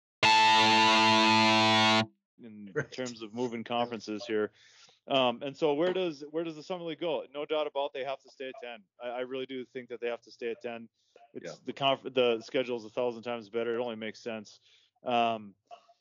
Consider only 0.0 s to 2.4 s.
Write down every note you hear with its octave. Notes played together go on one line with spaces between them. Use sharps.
A2 A5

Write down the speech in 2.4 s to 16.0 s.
In, Right. terms of moving conferences here. Um, and so where does where does the Summit League go? No doubt about it, they have to stay at 10. I, I really do think that they have to stay at 10. It's Yeah. the conf- the schedule is a thousand times better. It only makes sense. Um,